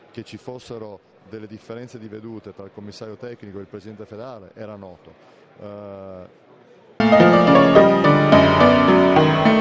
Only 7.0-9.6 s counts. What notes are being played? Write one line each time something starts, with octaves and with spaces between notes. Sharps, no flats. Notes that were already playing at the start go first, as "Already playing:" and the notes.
Already playing: A#2 A3 F5
D#5
F3
D5
C#3 D5
C#5
G3 D#5
D3 D5
F#2 D#5
B3 D5
F#3
D#3
A3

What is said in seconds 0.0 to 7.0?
che ci fossero delle differenze di vedute tra il commissario tecnico e il presidente federale era noto. Eh,